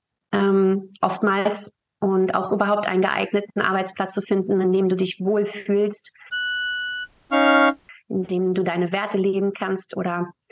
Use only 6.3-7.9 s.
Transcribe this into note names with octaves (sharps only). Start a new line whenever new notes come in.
F#6
C#4 D#4 F5 C#6 F6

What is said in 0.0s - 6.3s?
ähm, oftmals und auch überhaupt einen geeigneten Arbeitsplatz zu finden, in dem du dich wohlfühlst,